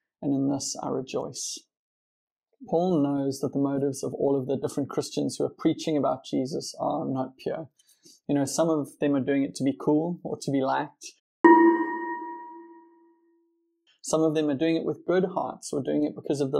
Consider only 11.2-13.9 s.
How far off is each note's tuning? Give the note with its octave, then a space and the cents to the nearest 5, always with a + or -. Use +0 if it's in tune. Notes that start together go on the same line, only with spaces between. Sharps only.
E4 +35